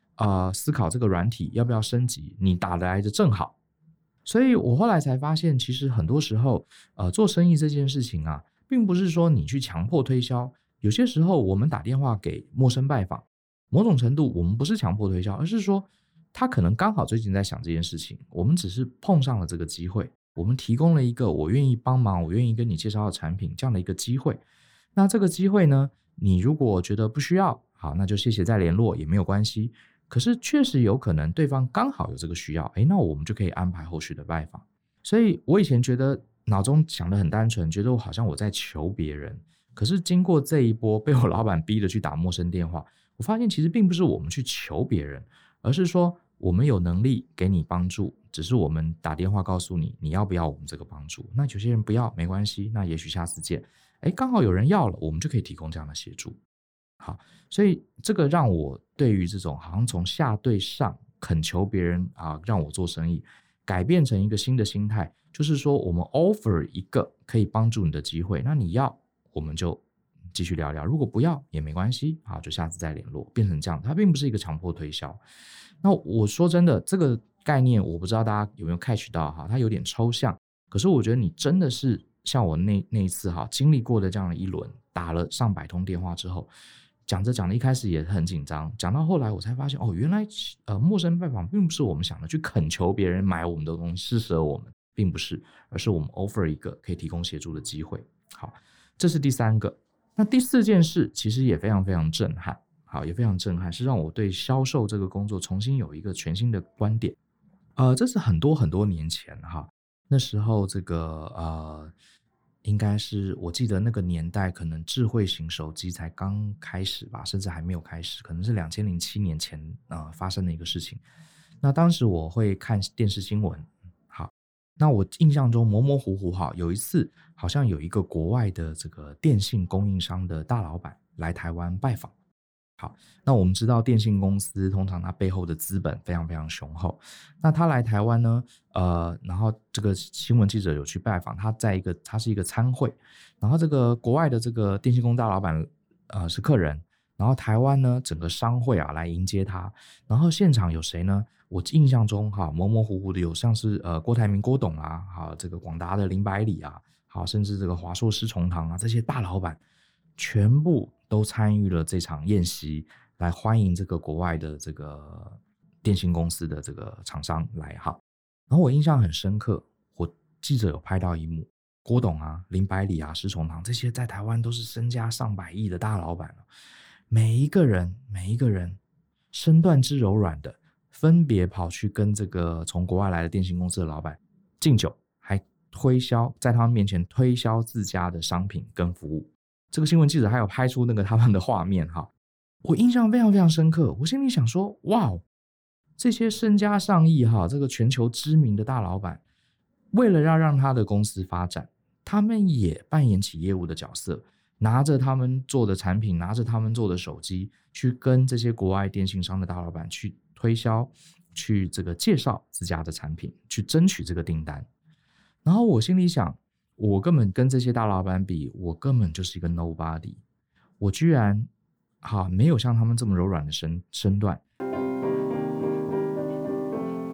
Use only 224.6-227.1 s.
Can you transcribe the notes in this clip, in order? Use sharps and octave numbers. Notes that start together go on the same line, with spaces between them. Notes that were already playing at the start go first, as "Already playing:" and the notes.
Already playing: C3 G3 C4 F4
C3 G3 C4 F4
C3 D#3 G3 A#3
C3 D#3 G3 A#3
C3 D#3 G3 A#3
C3 D#3 G3 A#3
C3 D#3 G3 D4
C3 D#3 G3 D4
C3 F3 A3